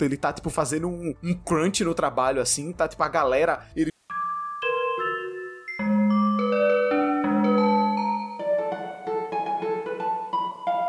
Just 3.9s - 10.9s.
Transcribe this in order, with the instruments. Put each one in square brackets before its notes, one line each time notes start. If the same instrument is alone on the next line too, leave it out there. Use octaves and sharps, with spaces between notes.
[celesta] D6 G#6
A#4 B4 C6 G#6 E7 G7
F#4 E6 A6 F7
[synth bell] C7
G#3
D6
B4
D5
B4
D4
G#3
B4
A5
A#5
[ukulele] D5
A4
F#5
A4
G#5
G#5
A4
B4
A5
B5
F5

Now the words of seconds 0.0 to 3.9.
Ele tá, tipo, fazendo um, um crunch no trabalho, assim, tá, tipo, a galera, ele,